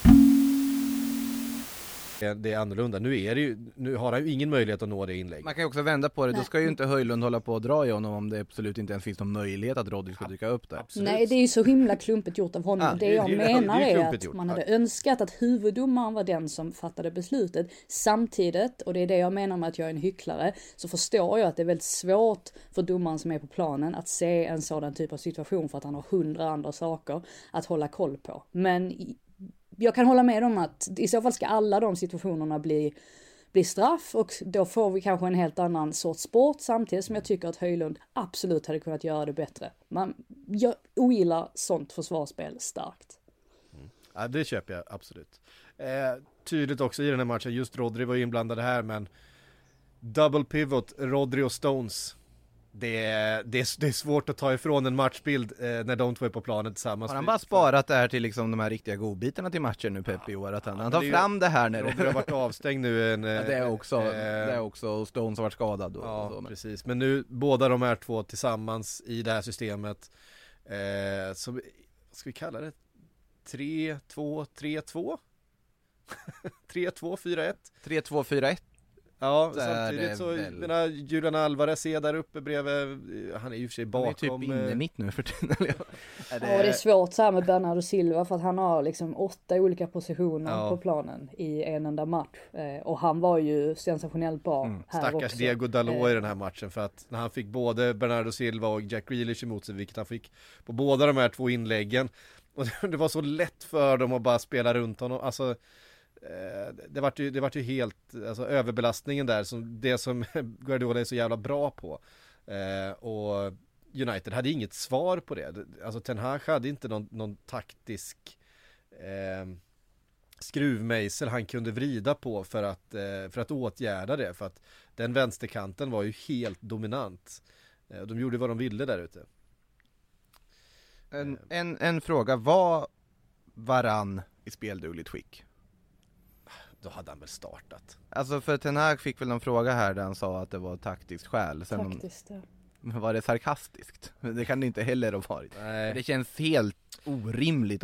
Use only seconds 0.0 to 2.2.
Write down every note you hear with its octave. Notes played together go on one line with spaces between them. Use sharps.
A#3 C#4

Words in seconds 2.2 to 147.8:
är, det är annorlunda. Nu är det ju, nu har han ju ingen möjlighet att nå det inlägget. man kan ju också vända på det, då ska ju inte Höjlund hålla på och dra i honom om det absolut inte ens finns någon möjlighet att Rodri ska dyka upp där. Absolut. Nej, det är ju så himla klumpigt gjort av honom. Ja, det det är- jag det menar det är att gjort. man hade Ja. önskat att huvuddomaren var den som fattade beslutet. Samtidigt, och det är det jag menar med att jag är en hycklare, så förstår jag att det är väldigt svårt för domaren som är på planen att se en sådan typ av situation för att han har hundra andra saker att hålla koll på. Men jag kan hålla med om att i så fall ska alla de situationerna bli bli straff och då får vi kanske en helt annan sorts sport samtidigt som jag tycker att Höjlund absolut hade kunnat göra det bättre. Man, jag ogillar sånt försvarsspel starkt. Mm. Ja, det köper jag absolut. Eh, tydligt också i den här matchen, just Rodri var inblandad här men Double pivot, Rodri och Stones. Det är, det, är, det är svårt att ta ifrån en matchbild eh, när de två är på planen tillsammans. Har han bara sparat det här till liksom de här riktiga godbitarna till matchen nu Pep i år? Att han, han men tar det är ju- fram det här när Rodri det... har varit avstängd nu en... Ja, det är också, eh, det är också, och Stones har varit skadad och, och Ja, så. Men. precis. Men nu båda de här två tillsammans i det här systemet. Eh, så, vad ska vi kalla det? 3, 2, 3, 2? 3, 2, 4, 1? 3-2-4-1 Ja, Det är samtidigt det så, väl. menar, Julian Alvarez är där uppe bredvid, han är ju i och för sig Han är typ bakom. inne eh, mitt nu för tiden. eller? Är Ja, det är svårt så här med Bernardo Silva för att han har liksom åtta olika positioner Ja. på planen i en enda match. Eh, och han var ju sensationellt bra här Mm. Stackars också. Diego Dalot Eh, i den här matchen för att när han fick både Bernardo Silva och Jack Grealish emot sig, vilket han fick på båda de här två inläggen. Och det var så lätt för dem att bara spela runt honom, alltså eh, det vart ju, det vart ju helt, alltså överbelastningen där, som, det som Guardiola är så jävla bra på. Eh, och United hade inget svar på det, alltså Ten Hag hade inte någon, någon taktisk eh, skruvmejsel han kunde vrida på för att, eh, för att åtgärda det. För att den vänsterkanten var ju helt dominant. Eh, De gjorde vad de ville där ute. En, en, en fråga, var Varann i speldugligt skick? Då hade han väl startat. Alltså för Ten Hag fick väl någon fråga här där han sa att det var taktiskt skäl. Sen om, Faktiskt, ja. Men var det sarkastiskt? Det kan det inte heller ha varit. Nej. Det känns helt orimligt